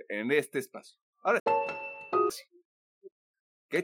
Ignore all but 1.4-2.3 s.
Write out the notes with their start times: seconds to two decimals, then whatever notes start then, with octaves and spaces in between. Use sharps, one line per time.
1.46 A#4 C#5 A5 E7
1.69 E7
2.12 F4 F#4 G#4 D#6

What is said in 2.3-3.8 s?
sí. ¿Qué